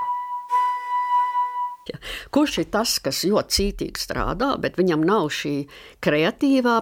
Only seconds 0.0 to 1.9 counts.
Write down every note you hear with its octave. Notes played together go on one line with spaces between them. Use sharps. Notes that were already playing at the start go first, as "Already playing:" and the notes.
Already playing: B5
B5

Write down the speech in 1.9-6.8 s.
Kurš ir tas, kas ļoti cītīgi strādā, bet viņam nav šī kreatīvā